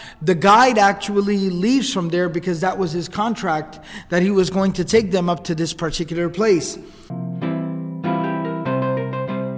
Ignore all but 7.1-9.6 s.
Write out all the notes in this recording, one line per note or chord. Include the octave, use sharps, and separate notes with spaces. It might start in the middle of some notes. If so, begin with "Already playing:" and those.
Already playing: C3 F3 A#3 E4
E3 G3 C4 E4
E3 G3 C4 E4 F4
G4
A#4
C3 G3 C4 C5
C5
A#4
C5
C3 G3 C4 C5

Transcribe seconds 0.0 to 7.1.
the guide actually leaves from there because that was his contract that he was going to take them up to this particular place.